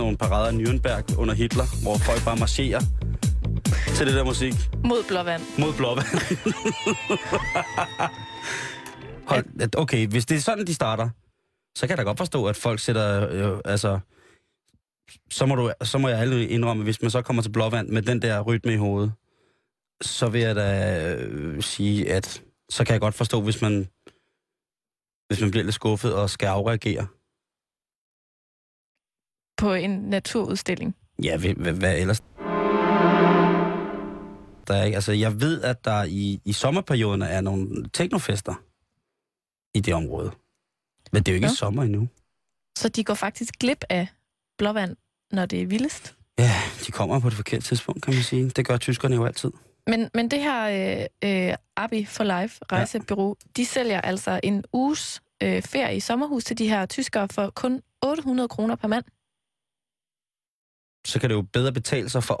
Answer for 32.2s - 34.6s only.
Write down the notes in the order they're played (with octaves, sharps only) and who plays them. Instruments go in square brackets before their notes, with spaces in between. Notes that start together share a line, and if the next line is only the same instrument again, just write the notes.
[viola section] F3 G3 G#3 D4 E4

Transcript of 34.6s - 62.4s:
der er ikke? Altså, jeg ved, at der i, i sommerperioden er nogle teknofester i det område. Men det er jo ikke Ja. ja. sommer endnu. Så de går faktisk glip af blåvand, når det er vildest. Ja, de kommer på det forkerte tidspunkt, kan man sige. Det gør tyskerne jo altid. Men, men det her øh, øh, Abi for Life rejsebureau, ja. de sælger altså en uges øh, ferie i sommerhus til de her tyskere for kun 800 kroner per mand. Så kan det jo bedre betale sig for